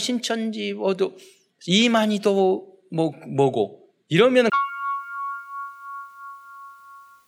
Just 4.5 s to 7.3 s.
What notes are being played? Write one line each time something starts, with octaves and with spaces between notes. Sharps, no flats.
C#6 F6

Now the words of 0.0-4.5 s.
신천지 뭐도 이만희도 뭐 뭐고 이러면